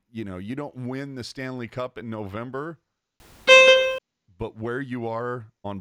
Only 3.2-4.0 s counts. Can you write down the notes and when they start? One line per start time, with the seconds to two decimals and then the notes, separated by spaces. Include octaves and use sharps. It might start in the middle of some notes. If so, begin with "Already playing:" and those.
3.48 C5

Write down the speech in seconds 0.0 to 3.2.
you know, you don't win the Stanley Cup in November,